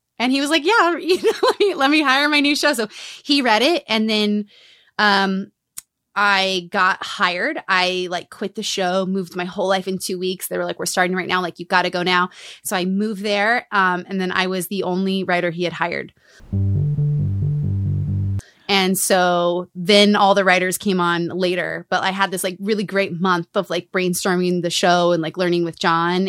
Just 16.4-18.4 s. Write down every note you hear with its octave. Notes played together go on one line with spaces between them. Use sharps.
G2
D3
D3
G2
D3
G2
D3
G2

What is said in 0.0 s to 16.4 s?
and he was like, "Yeah, you know, let me let me hire my new show." So he read it, and then um, I got hired. I like quit the show, moved my whole life in two weeks. They were like, "We're starting right now. Like, you got to go now." So I moved there, um, and then I was the only writer he had hired.